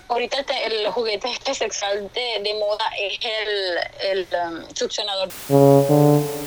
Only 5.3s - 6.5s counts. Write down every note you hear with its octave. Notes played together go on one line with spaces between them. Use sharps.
C#3
D3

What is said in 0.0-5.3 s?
Ahorita el, te- el juguete este sexual de, de moda es el, el um, succionador